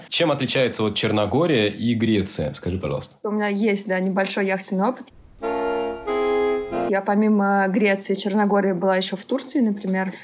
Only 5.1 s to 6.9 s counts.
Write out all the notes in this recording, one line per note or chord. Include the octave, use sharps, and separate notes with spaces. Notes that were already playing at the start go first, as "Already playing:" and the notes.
A3 C#4 F4 A#4
C4 E4 G#4
A#2 F3 A3 C4 F4